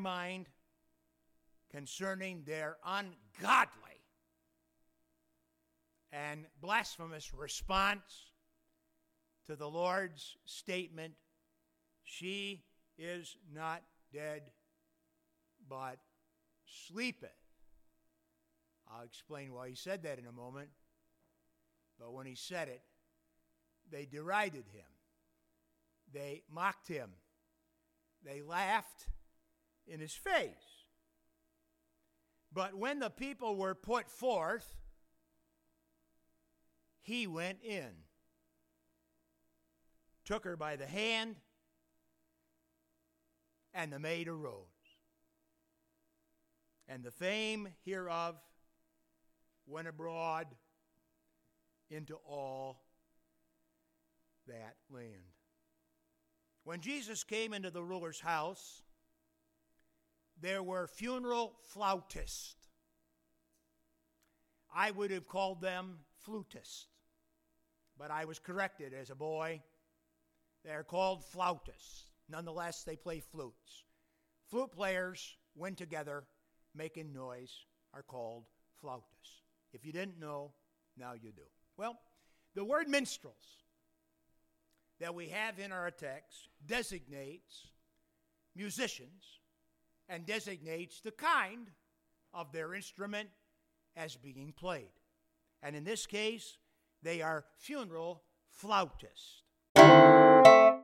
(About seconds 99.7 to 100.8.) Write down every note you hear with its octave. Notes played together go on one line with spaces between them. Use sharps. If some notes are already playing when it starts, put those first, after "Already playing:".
D3 D#3 G3 E4
C4
A3 E5